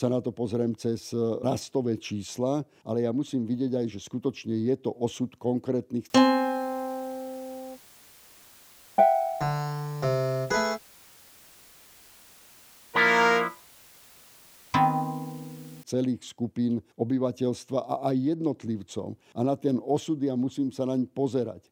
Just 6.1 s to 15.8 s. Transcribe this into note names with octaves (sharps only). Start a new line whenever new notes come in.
C4 G#5
E5 F#5 G5
D3
C3
A3 G#4 B4
F3 A#3 D4 E4 A#4
D#3 B3 C4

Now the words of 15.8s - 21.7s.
celých skupín obyvateľstva a aj jednotlivcov. A na ten osud ja musím sa naň pozerať.